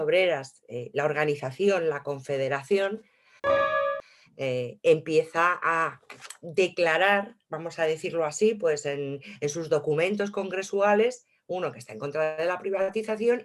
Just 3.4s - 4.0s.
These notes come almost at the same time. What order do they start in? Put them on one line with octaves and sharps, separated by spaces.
C#5 D6 D#5